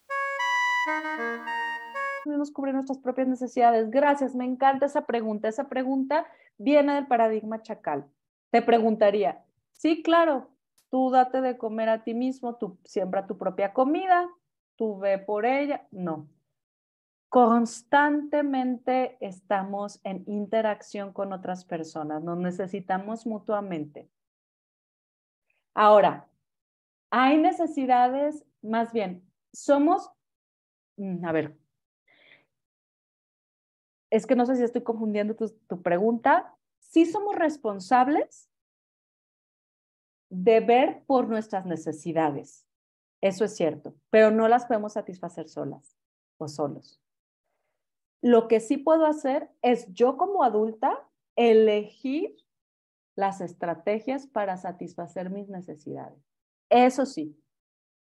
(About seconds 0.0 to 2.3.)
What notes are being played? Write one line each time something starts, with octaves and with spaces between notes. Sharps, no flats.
C#5
B5
D#4
D#4
A#3
A#5
C#5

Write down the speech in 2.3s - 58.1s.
mismos cubrir nuestras propias necesidades. Gracias, me encanta esa pregunta. Esa pregunta viene del paradigma chacal. Te preguntaría, sí, claro, tú date de comer a ti mismo, tú siembra tu propia comida, tú ve por ella. No. Constantemente estamos en interacción con otras personas, nos necesitamos mutuamente. Ahora, hay necesidades, más bien, somos Mm, a ver, es que no sé si estoy confundiendo tu, pregunta. Sí somos responsables de ver por nuestras necesidades. Eso es cierto, pero no las podemos satisfacer solas o solos. Lo que sí puedo hacer es yo como adulta elegir las estrategias para satisfacer mis necesidades. Eso sí.